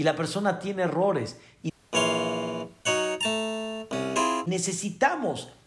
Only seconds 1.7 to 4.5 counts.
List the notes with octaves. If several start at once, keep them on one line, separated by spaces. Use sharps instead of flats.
A#1 E3 C#5 F5 C6
F#3 D#4 C#5 F#5
A3 A5 A#5
C2 C#4
C4 E4 F4 G#4 C5